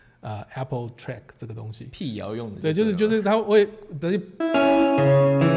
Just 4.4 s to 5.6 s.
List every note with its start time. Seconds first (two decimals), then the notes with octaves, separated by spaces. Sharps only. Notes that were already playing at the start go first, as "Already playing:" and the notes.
Already playing: E4
4.54 C#4
4.98 C#3
5.41 E3